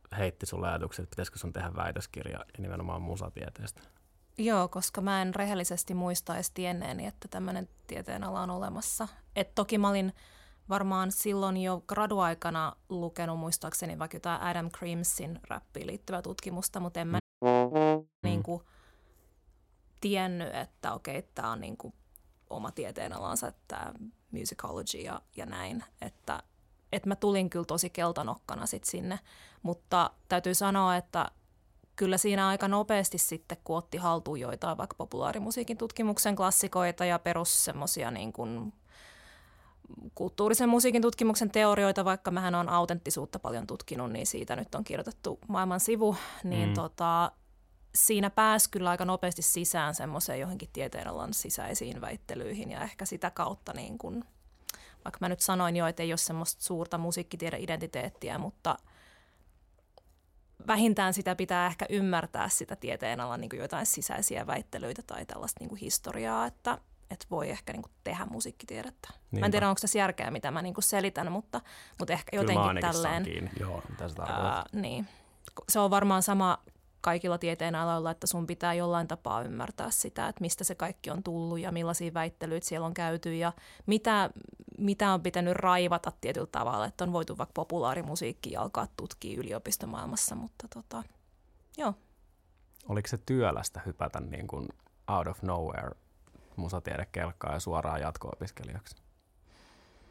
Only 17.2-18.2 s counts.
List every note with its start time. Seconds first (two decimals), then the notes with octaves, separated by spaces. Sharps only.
17.42 B2
17.72 D#3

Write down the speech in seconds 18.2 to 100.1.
niinku tiennyt, että okei, tämä on niinku oma tieteenalansa, tämä musicology ja, ja näin, että että mä tulin kyllä tosi keltanokkana sit sinne, mutta täytyy sanoa, että kyllä siinä aika nopeasti sitten, kun otti haltuun joitain vaikka populaarimusiikin tutkimuksen klassikoita ja perus semmoisia niin kuin kulttuurisen musiikin tutkimuksen teorioita, vaikka mähän on autenttisuutta paljon tutkinut, niin siitä nyt on kirjoitettu maailman sivu, niin mm. tota, siinä pääsi kyllä aika nopeasti sisään semmoiseen johonkin tieteenalan sisäisiin väittelyihin ja ehkä sitä kautta niin kuin– vaikka mä nyt sanoin jo, että ei ole semmoista suurta musiikkitiede-identiteettiä, mutta vähintään sitä pitää ehkä ymmärtää sitä tieteenalan niin jotain sisäisiä väittelyitä tai tällaista niin kuin historiaa, että, että voi ehkä niin kuin tehdä musiikkitiedettä. Niinpä. Mä en tiedä, onko tässä järkeä, mitä mä niin kuin selitän, mutta, mutta ehkä Kyllä jotenkin tälleen. Joo, mitä se ää, niin. Se on varmaan sama kaikilla tieteen aloilla, että sun pitää jollain tapaa ymmärtää sitä, että mistä se kaikki on tullut ja millaisia väittelyitä siellä on käyty ja mitä, mitä on pitänyt raivata tietyllä tavalla, että on voitu vaikka populaarimusiikki alkaa tutkia yliopistomaailmassa, mutta tota, joo. Oliko se työlästä hypätä niin kuin out of nowhere musatiedekelkkaa ja suoraan jatko-opiskelijaksi?